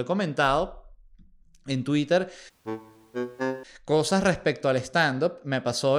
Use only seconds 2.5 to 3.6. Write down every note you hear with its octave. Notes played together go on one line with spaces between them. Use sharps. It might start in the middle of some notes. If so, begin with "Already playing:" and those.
A2
B2
C3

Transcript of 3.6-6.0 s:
cosas respecto al stand-up. Me pasó